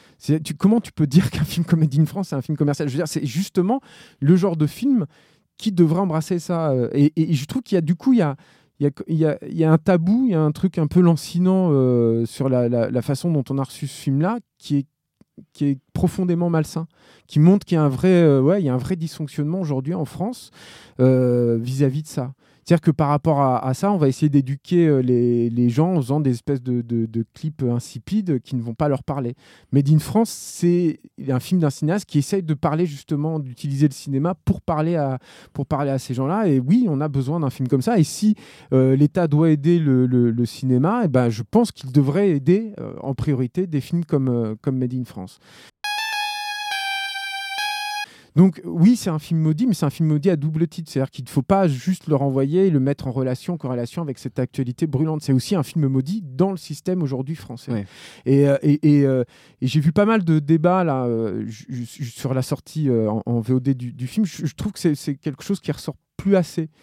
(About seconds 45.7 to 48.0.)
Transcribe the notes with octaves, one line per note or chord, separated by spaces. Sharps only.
G#5
A5
G#5
G5
G#5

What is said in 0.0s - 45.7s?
Tu, comment tu peux dire qu'un film comme Made in France c'est un film commercial? Je veux dire, c'est justement le genre de film qui devrait embrasser ça. euh, Et, je trouve qu'il y a du coup, il y a, il y, a, il y, a, un tabou, il y a un truc un peu lancinant euh, sur la, façon dont on a reçu ce film-là qui est qui est profondément malsain, qui montre qu'il y a un vrai, euh, ouais, il y a un vrai dysfonctionnement aujourd'hui en France vis-à-vis de ça. C'est-à-dire que par rapport à, ça, on va essayer d'éduquer les, les, gens en faisant des espèces de, clips insipides qui ne vont pas leur parler. Made in France, c'est un film d'un cinéaste qui essaye de parler justement, d'utiliser le cinéma pour parler à, pour parler à ces gens-là. Et oui, on a besoin d'un film comme ça. Et si l'État doit aider le, cinéma, et eh ben, je pense qu'il devrait aider en priorité des films comme, comme Made in France.